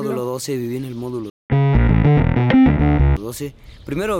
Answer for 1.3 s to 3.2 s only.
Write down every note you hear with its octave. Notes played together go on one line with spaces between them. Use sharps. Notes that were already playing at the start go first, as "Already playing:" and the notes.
C#3
A#1
A1
D3
E1
B2
C4
D2
D2
C#2